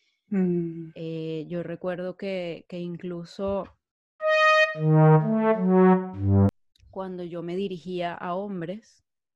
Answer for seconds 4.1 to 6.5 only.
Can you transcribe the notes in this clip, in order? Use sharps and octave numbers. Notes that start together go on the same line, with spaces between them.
D#5
D#3
A3
F#3
G2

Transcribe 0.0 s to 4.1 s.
Mm. Eh, yo recuerdo que, incluso